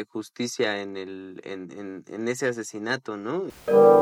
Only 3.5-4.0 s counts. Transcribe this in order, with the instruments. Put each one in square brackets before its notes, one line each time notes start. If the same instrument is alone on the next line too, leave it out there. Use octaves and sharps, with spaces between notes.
[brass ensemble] E2 D3 G3 [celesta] A#4 D5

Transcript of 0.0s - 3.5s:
justicia en, el, en, en, en ese asesinato, ¿no?